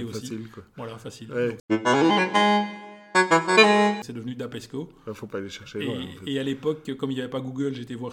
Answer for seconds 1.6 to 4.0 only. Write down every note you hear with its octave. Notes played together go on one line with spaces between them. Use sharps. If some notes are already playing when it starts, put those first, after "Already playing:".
A2
B2
C#3
E3
G#3
F#3
G#3
F#3
E3
F#3
A3
G#3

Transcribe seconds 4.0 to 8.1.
c'est devenu Dapesco. Il faut pas aller chercher Et, loin. en fait. et à l'époque, comme il n'y avait pas Google, j'étais voir